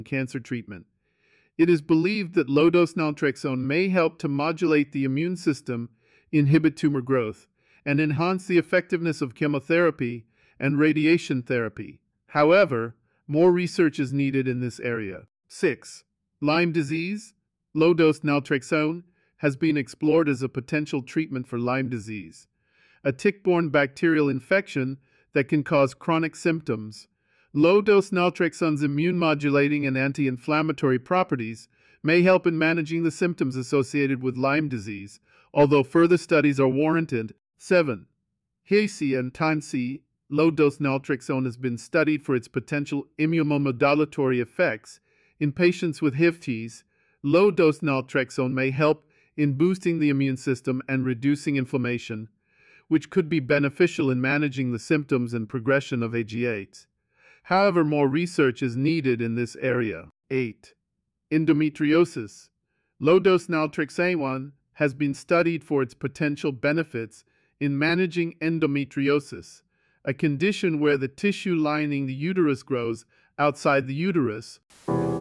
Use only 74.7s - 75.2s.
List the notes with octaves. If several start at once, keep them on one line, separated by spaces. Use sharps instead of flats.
E1 E2 C3 E3